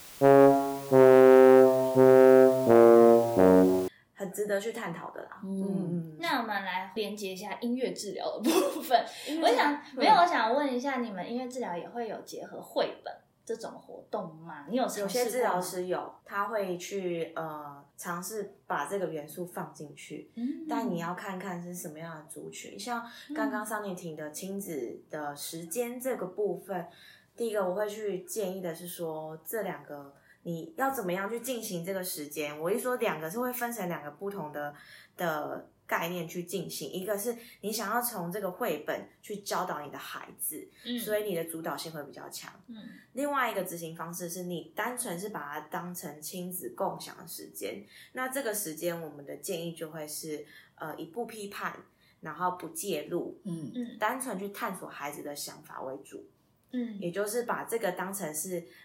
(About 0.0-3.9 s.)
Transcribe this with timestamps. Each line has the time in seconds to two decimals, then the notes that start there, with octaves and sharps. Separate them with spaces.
0.22 C#3
0.93 C3
1.97 C3
2.68 A#2
3.37 F#2